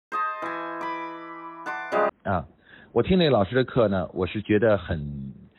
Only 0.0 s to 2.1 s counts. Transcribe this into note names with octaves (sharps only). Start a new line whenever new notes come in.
C5 D#5 A5
E3 G#5
B5 D6
F#5 A5 C6 D6
C#3 F3 G3 G#3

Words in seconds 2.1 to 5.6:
啊，我听那个老师的课呢，我是觉得很